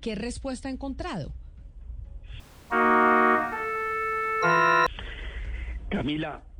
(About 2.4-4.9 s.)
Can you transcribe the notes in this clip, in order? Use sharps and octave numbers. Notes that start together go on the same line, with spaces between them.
A#3 D#4 F#4
A4
E3 F4 E6 A#6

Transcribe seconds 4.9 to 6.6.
Camila,